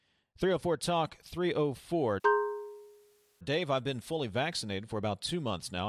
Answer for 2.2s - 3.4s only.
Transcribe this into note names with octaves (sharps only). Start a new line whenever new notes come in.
G#4 A#5 C6 G6